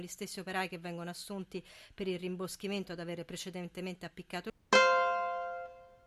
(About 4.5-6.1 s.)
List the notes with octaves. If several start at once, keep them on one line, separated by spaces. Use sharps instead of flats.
C5 F5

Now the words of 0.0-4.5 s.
gli stessi operai che vengono assunti per il rimboschimento ad avere precedentemente appiccato